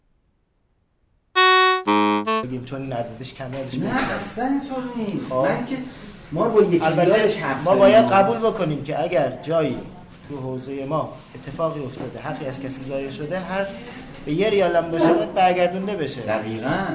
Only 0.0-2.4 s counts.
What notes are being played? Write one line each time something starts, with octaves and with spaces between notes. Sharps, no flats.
F#4
G#2
A3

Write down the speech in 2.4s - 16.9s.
بگیم چون این عددش کمه ازش نه اصلا اینطور نیست خب. من که ما با حرف ما باید. قبول بکنیم که اگر جایی تو حوزه ما اتفاقی افتاده حقی از کسی ضایع شده هر به یه ریال هم باشه باید برگردونده بشه دقیقاً